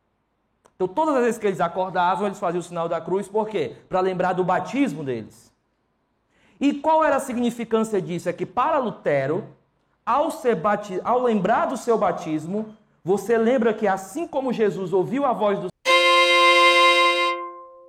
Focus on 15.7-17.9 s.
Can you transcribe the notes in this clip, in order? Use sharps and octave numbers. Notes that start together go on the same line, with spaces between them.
F4 C5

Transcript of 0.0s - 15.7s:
Então, todas as vezes que eles acordavam, eles faziam o sinal da cruz, por quê? Para lembrar do batismo deles. E qual era a significância disso? É que para Lutero, ao, ser ao lembrar do seu batismo, você lembra que assim como Jesus ouviu a voz do